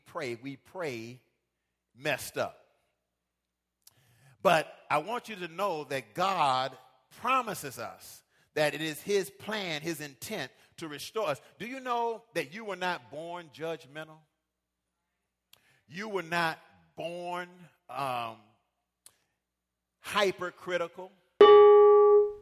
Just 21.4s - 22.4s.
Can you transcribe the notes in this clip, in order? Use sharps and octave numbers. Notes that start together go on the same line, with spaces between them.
G#4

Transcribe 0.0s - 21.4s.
pray, we pray messed up. But I want you to know that God promises us that it is His plan, His intent to restore us. Do you know that you were not born judgmental? You were not born um, hypercritical.